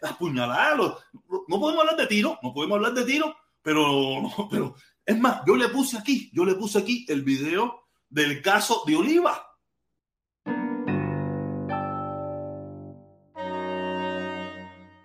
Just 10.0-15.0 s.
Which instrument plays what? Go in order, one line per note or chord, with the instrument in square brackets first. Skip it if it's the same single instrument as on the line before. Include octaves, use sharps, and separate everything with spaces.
[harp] A#3 B3 D4
G1 B3 F#4 A#6 D#7 E7
D5 G5 A5 E6
[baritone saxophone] F#2 [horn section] D#4 A#5 [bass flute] C#5